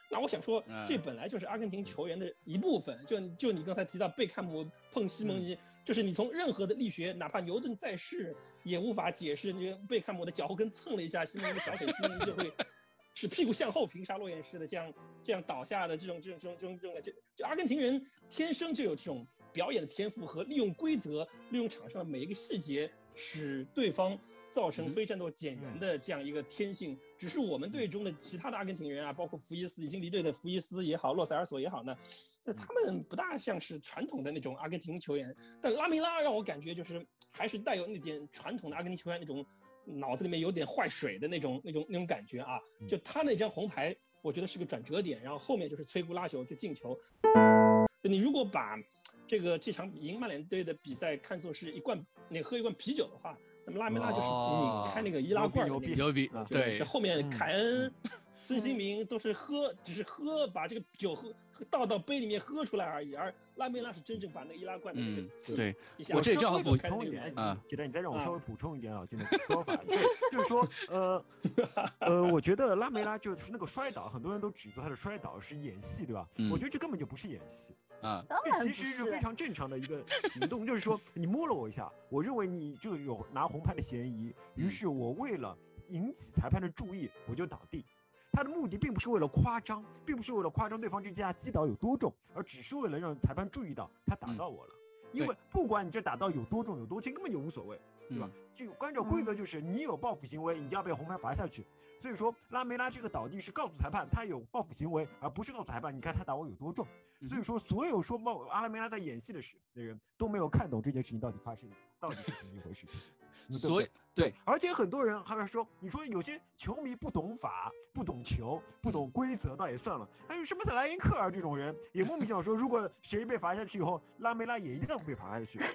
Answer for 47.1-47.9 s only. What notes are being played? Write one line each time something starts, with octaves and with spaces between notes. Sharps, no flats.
A4
A2 B4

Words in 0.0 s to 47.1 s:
那我想说，这本来就是阿根廷球员的一部分。就就你刚才提到贝克汉姆碰西蒙尼，就是你从任何的力学，哪怕牛顿在世也无法解释，你贝克汉姆的脚后跟蹭了一下西蒙尼的小腿，西蒙尼就会是屁股向后平沙落雁式的这样这样倒下的这种这种这种这种这种就就阿根廷人天生就有这种表演的天赋和利用规则、利用场上的每一个细节。使对方造成非战斗减员的这样一个天性，只是我们队中的其他的阿根廷人啊，包括福伊斯已经离队的福伊斯也好，洛塞尔索也好呢，就他们不大像是传统的那种阿根廷球员。但拉米拉让我感觉就是还是带有那点传统的阿根廷球员那种脑子里面有点坏水的那种那种那种感觉啊。就他那张红牌，我觉得是个转折点，然后后面就是摧枯拉朽就进球。